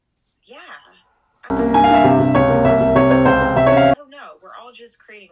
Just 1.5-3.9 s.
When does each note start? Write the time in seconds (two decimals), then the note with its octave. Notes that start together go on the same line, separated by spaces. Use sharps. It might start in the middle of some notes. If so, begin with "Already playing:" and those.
Already playing: C2 C#4
1.59 A#3
1.73 G2 G#5
1.84 F5
1.89 G2 E5
2.04 C3
2.19 C3
2.35 C#2 C#5
2.50 A#3
2.65 C2 E5
2.80 C2
2.95 C3 C#5
3.11 C4 C#5
3.25 C#2 C5
3.41 C4
3.56 C3 E5
3.66 C#5
3.71 C#4
3.77 F5